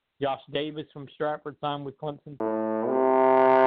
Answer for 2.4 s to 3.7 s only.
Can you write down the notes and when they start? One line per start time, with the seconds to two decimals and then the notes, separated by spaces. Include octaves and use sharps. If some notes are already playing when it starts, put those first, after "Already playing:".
Already playing: A2
2.87 C3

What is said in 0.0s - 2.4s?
Josh Davis from Stratford signed with Clemson.